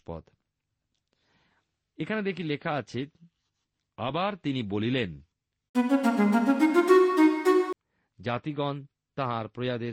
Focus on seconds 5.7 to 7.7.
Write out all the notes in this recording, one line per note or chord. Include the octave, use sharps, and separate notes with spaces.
B3
C#4
A#3
G#3
A#3
C#4
D#4
F4
F#4
D#4
F#4